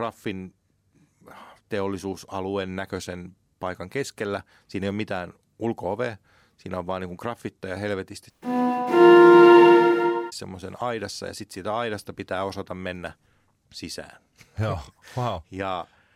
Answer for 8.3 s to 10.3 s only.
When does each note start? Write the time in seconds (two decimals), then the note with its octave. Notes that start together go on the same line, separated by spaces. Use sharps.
8.45 B3
8.90 F4 A#4